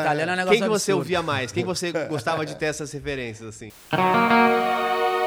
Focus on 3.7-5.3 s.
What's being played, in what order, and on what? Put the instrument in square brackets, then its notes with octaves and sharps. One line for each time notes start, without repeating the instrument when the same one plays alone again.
[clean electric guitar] D#3
[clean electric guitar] F#3 [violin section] F#4 A#4 D#5 F#5
[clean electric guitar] A#3
A#3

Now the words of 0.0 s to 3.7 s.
Italiano é um negócio Quem que você absurdo. ouvia mais? Quem você gostava de ter essas referências, assim?